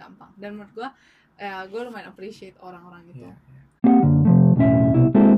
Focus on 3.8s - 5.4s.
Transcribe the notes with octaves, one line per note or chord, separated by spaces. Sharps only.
A#3 C4 G4 F5 F#5
F#2 D3 A#3
C3 F3 A3
B1 E2 A2 C#4 E5
C2 B2 E4
G#3 A#3 C4 E4 F#4 A4